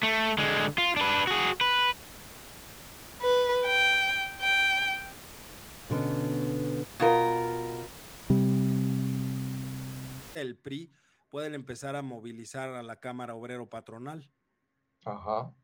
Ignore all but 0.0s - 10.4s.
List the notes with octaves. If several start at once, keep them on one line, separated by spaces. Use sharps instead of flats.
A3
D3 G#3
F4
D4 B4
F#4 G#4
B4
B4
G5
G5
B2 D3 B3 C#4
B2 F4 A#4
C3 G3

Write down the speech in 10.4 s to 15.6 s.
del PRI pueden empezar a movilizar a la Cámara Obrero Patronal. Ajá.